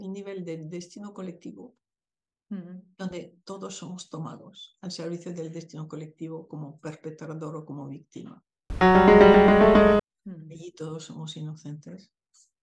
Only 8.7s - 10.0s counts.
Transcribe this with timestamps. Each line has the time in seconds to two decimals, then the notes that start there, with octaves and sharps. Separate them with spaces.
8.81 F#3
8.95 G3
9.08 G#3
9.21 G3
9.34 G3
9.48 G#3
9.61 A3
9.75 G#3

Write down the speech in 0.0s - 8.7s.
El nivel del destino colectivo, donde todos somos tomados al servicio del destino colectivo como perpetrador o como víctima.